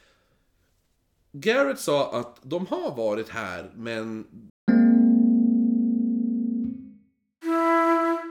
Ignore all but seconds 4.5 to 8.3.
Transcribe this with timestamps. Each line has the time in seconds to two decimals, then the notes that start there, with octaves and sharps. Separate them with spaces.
4.68 G#3 A#3 C4
7.43 E4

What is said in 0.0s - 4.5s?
Garrett sa att de har varit här, men